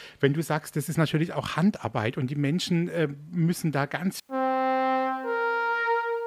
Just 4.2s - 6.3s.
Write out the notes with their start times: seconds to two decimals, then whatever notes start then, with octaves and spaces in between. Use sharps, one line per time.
4.32 C4
5.25 A#4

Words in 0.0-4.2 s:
Wenn du sagst, das ist natürlich auch Handarbeit und die Menschen äh, müssen da ganz